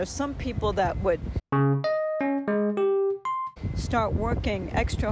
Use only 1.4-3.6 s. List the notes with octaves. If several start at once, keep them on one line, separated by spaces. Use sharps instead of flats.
C#3
D#5
C#4
G#3
G4
C6